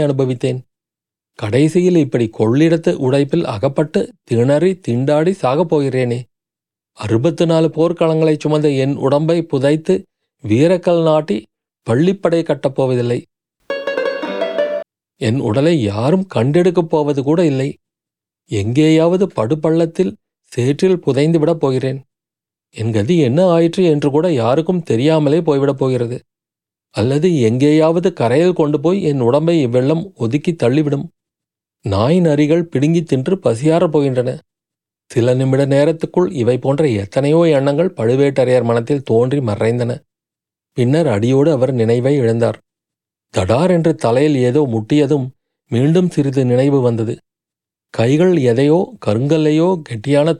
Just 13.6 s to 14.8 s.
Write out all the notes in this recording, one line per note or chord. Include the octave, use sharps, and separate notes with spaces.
C#5
C#5
C5
C#5
D#4
G3 B3
E5
D5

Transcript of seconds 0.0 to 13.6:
அனுபவித்தேன்? கடைசியில் இப்படி கொள்ளிடத்து உடைப்பில் அகப்பட்டு திணறி திண்டாடி சாகப் போகிறேனே. அறுபத்து நாலு போர்க்களங்களைச் சுமந்த என் உடம்பை புதைத்து வீரக்கல் நாட்டி பள்ளிப்படை கட்டப்போவதில்லை